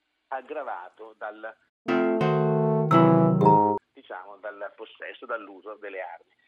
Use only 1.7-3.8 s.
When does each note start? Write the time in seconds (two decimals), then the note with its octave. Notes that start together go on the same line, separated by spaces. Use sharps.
1.88 A3 C4 F4 E5
2.21 D#3 F#4 C5
2.91 C3 E3 F#3 E4 E6
3.41 G#2 G4 A#5